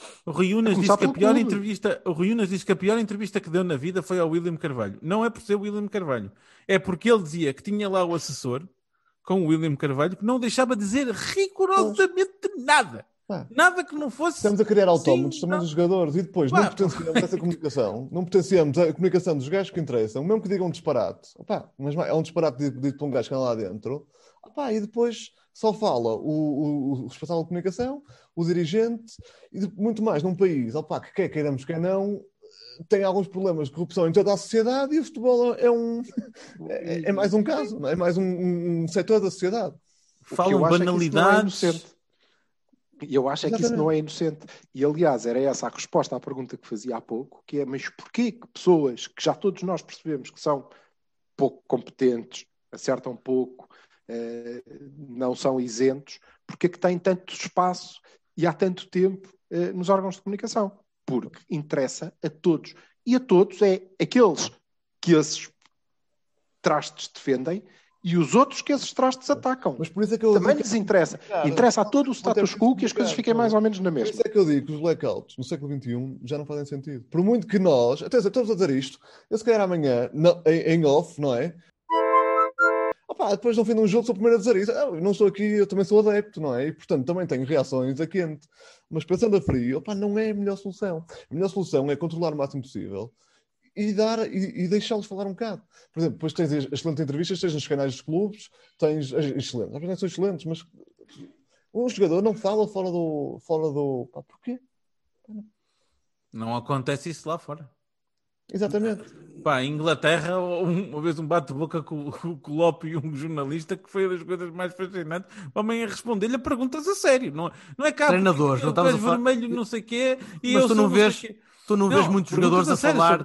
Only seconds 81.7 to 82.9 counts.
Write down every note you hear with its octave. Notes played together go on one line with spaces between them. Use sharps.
E4 A4 C5 B5
C6
E6
E4 A4 C5 F6